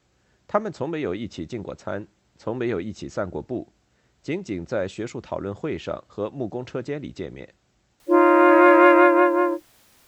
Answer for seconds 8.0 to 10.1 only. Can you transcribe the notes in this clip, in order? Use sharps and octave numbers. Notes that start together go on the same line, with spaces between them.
D#4 F4 C#5